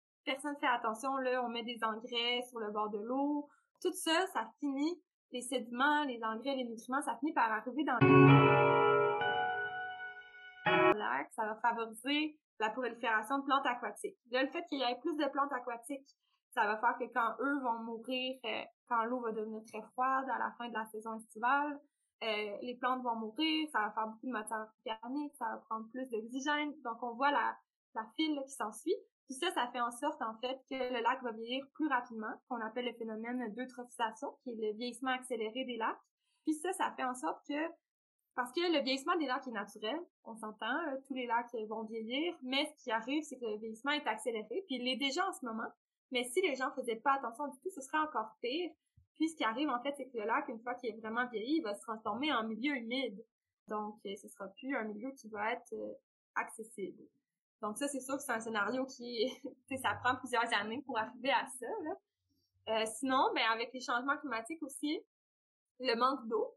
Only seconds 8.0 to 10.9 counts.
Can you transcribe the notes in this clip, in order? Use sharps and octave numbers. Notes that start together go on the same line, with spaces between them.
C#3 F#4
G#4 A#4 D5 E5 B5
F#5
E4 F#4 D#5 G#5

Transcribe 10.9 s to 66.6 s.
le lac. Ça va favoriser la prolifération de plantes aquatiques. Là le fait qu'il y ait plus de plantes aquatiques ça va faire que quand eux vont mourir, euh, quand l'eau va devenir très froide à la fin de la saison estivale, euh, les plantes vont mourir, ça va faire beaucoup de matière organique, ça va prendre plus d'oxygène. Donc on voit la, la file qui s'ensuit. Puis ça, ça fait en sorte en fait que le lac va vieillir plus rapidement, qu'on appelle le phénomène d'eutrophisation, qui est le vieillissement accéléré des lacs. Puis ça, ça fait en sorte que parce que le vieillissement des lacs est naturel, on s'entend, euh, tous les lacs vont vieillir, mais ce qui arrive, c'est que le vieillissement est accéléré, puis il est déjà en ce moment. Mais si les gens faisaient pas attention du tout, ce serait encore pire. Puis ce qui arrive en fait, c'est que le lac, une fois qu'il est vraiment vieilli, il va se transformer en milieu humide. Donc, euh, ce sera plus un milieu qui va être euh, accessible. Donc ça, c'est sûr que c'est un scénario qui, ça prend plusieurs années pour arriver à ça. Là. Euh, sinon, ben avec les changements climatiques aussi, le manque d'eau.